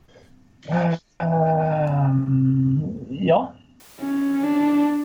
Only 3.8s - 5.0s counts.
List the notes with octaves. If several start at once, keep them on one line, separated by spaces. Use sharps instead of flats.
C#4
D4